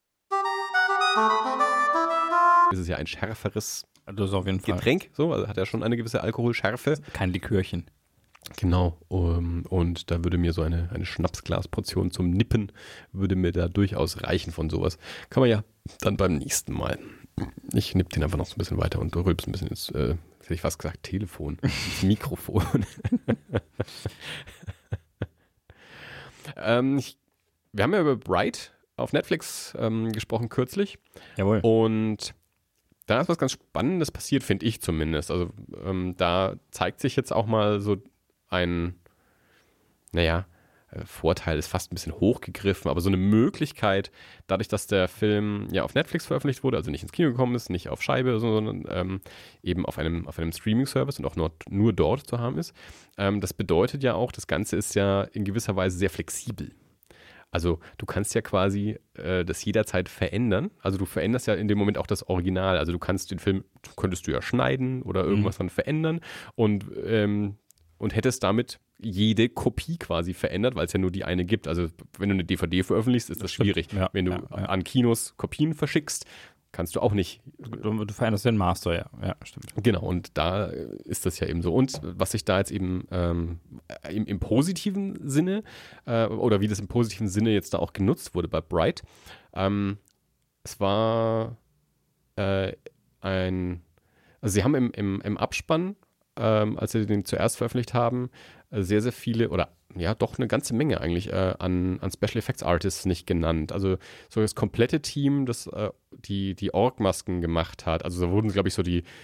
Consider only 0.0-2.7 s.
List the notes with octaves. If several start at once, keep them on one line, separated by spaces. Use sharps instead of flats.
G4
A#5
F#5
G4
D#6
A3
B5
C4
D5
E4
E5
F4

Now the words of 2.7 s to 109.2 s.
ist es ja ein schärferes das ist auf jeden Fall Getränk, so, also hat er schon eine gewisse Alkoholschärfe. kein Likörchen. Genau, um, und da würde mir so eine, eine Schnapsglasportion zum Nippen, würde mir da durchaus reichen von sowas. Kann man ja dann beim nächsten Mal. Ich nipp den einfach noch so ein bisschen weiter und rülps ein bisschen ins, äh, hätte ich fast gesagt, Telefon, ins Mikrofon. ähm, ich, wir haben ja über Bright auf Netflix ähm, gesprochen kürzlich. Jawohl. Und da ist was ganz Spannendes passiert, finde ich zumindest. Also ähm, da zeigt sich jetzt auch mal so ein, naja, äh, Vorteil ist fast ein bisschen hochgegriffen, aber so eine Möglichkeit, dadurch, dass der Film ja auf Netflix veröffentlicht wurde, also nicht ins Kino gekommen ist, nicht auf Scheibe, sondern ähm, eben auf einem, auf einem Streaming-Service und auch nur, nur dort zu haben ist. Ähm, das bedeutet ja auch, das Ganze ist ja in gewisser Weise sehr flexibel. Also du kannst ja quasi äh, das jederzeit verändern. Also du veränderst ja in dem Moment auch das Original. Also du kannst den Film, könntest du ja schneiden oder irgendwas dran verändern und, ähm, und hättest damit jede Kopie quasi verändert, weil es ja nur die eine gibt. Also wenn du eine DVD veröffentlichst, ist das, stimmt. schwierig. Ja, wenn du ja, ja. an Kinos Kopien verschickst, kannst du auch nicht Du, du veränderst den Master, ja. Ja, stimmt. Genau, und da ist das ja eben so. Und was sich da jetzt eben ähm, im, im positiven Sinne, äh, oder wie das im positiven Sinne jetzt da auch genutzt wurde bei Bright, ähm, es war äh, ein, also sie haben im, im, im Abspann, ähm, als sie den zuerst veröffentlicht haben, äh, sehr, sehr viele oder ja, doch eine ganze Menge eigentlich äh, an, an Special Effects Artists nicht genannt. Also so das komplette Team, das äh, die, die Org-Masken gemacht hat. Also da wurden, glaube ich, so die,